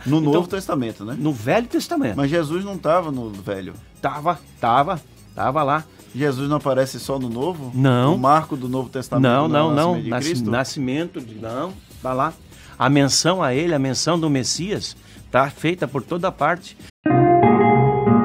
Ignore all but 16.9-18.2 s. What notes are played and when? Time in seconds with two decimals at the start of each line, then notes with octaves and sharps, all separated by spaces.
17.06 D#4
17.10 C2 F4
17.42 A#2 G#3 G#4
17.52 F#4
17.61 G#4
17.75 C2
18.07 A#2 G#3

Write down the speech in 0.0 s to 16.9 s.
No Então, Novo Testamento, né? No Velho Testamento. Mas Jesus não estava no Velho. Tava, tava, tava lá. Jesus não aparece só no Novo? Não. O marco do Novo Testamento Não, não, não, não. nascimento de Cristo? Nascimento de. Não, tá lá. A menção a ele, a menção do Messias, tá feita por toda parte.